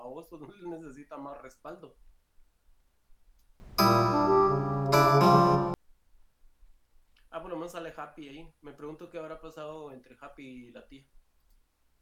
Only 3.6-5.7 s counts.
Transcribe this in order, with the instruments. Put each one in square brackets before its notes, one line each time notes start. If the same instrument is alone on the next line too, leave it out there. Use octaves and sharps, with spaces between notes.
[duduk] A#2 [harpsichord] G3 E4 D#6
[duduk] D4
G4
C#3
[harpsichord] D4 E4 D5
F3 G3